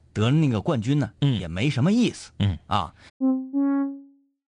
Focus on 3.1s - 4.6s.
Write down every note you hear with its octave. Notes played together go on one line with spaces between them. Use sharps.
C4
C#4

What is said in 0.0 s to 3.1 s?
得了那个冠军呢，嗯也没什么意思，嗯啊，